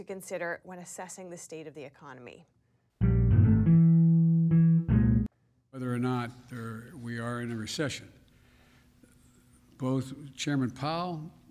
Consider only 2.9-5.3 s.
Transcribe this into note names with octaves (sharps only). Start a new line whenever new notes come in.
A#1 G3
G2 A#2 D#3
G#1 C3 A3
E3
E3
C2 A#2 G3 G#3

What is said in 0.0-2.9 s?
consider when assessing the state of the economy.